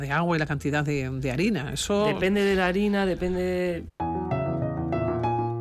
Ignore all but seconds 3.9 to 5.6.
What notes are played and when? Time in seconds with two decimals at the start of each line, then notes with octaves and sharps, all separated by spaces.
4.00 E2 G#5
4.15 F#3
4.31 C#3 E5
4.46 E2
4.62 C#3 D#5
4.77 E2
4.92 A#2 E5
5.08 A#2
5.23 A#2 G#5
5.39 A#2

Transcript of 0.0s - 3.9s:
de agua y la cantidad de, de harina. Eso Depende de la harina, depende,